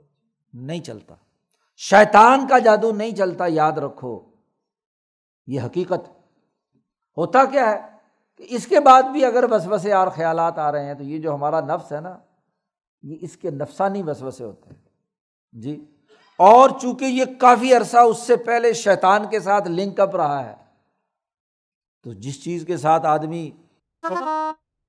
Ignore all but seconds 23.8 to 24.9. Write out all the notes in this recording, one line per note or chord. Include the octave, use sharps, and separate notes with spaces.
E4
F#3
F4
C4
D#4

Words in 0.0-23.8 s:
نہیں چلتا۔ شیطان کا جادو نہیں چلتا، یاد رکھو۔ یہ حقیقت ہوتا کیا ہے کہ اس کے بعد بھی اگر بس بسے اور خیالات آ رہے ہیں، تو یہ جو ہمارا نفس ہے نا، یہ اس کے نفسانی بس بسے ہوتے ہیں۔ جی۔ اور چونکہ یہ کافی عرصہ اس سے پہلے شیطان کے ساتھ لنک اپ رہا ہے تو جس چیز کے ساتھ آدمی